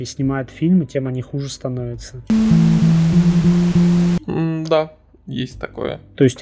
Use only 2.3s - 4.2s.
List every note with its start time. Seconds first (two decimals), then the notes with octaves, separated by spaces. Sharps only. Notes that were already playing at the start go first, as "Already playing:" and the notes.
Already playing: A3
2.51 E3
2.82 E3
3.13 F3
3.44 F3
3.75 F3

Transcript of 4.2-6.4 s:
М, Да, есть такое. То есть